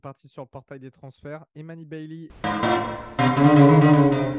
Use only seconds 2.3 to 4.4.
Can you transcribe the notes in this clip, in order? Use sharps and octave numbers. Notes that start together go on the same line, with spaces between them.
G#2
A2
B2
C#3
D3
C#3
D#3
D3
C#3
C3